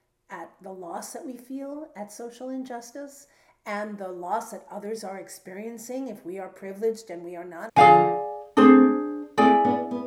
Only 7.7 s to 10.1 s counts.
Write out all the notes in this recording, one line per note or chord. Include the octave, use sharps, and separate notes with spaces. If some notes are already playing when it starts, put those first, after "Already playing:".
D3 F3 G#4 D5 F5 G#5
A3 C4 D4 G#4 C5
A3 C4 E4 G#4 D5 G#5
B3 D4
B3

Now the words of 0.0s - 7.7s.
at the loss that we feel at social injustice and the loss that others are experiencing, if we are privileged and we are not